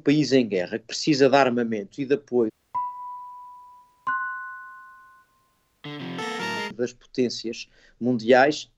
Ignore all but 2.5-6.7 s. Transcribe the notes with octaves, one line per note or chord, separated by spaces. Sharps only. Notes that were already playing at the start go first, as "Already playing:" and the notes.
B5
C6 F#6
D3
C3 F3
A#3 B3 A4 A#6
A2 F#3 A#4 A5 A#5
G#3